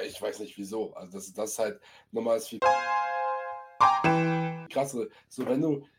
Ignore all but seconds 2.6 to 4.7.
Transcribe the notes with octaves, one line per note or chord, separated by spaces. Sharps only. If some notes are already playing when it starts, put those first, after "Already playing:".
C5 F5 G#5
G5 G#5 A#5 C6 D6
E3 G5 E7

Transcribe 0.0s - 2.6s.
ich weiß nicht wieso. Also das, das ist halt nochmal viel